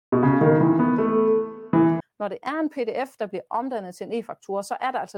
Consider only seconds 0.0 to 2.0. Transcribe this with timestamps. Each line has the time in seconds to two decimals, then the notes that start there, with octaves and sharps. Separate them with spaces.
0.12 B2
0.23 C#3
0.41 D#3
0.61 E3
0.79 B3
0.98 A3
1.73 E3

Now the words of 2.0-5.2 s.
når det er en pdf, der bliver omdannet til en e-faktura, så er der altså